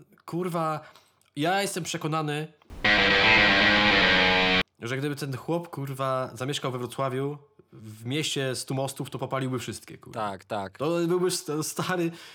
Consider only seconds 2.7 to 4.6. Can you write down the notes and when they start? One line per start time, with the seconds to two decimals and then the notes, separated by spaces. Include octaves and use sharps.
2.85 G#2
2.98 G2
3.10 G2
3.23 A2
3.37 G#2
3.48 G2
3.62 G#2
3.91 G2
4.02 F#2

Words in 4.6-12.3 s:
że gdyby ten chłop, kurwa, zamieszkał we Wrocławiu, w mieście stu mostów, to popaliłby wszystkie, kurwa. Tak, tak. To byłby st- stary,